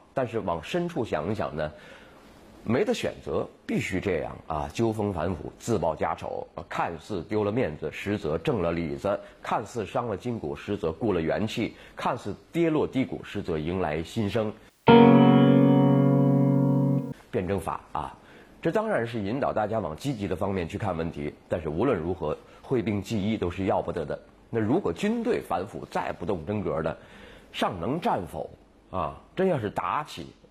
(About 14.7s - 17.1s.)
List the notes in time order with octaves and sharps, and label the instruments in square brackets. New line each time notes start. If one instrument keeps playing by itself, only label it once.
[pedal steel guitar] C#3 F#3 B3 [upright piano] A#3 A#4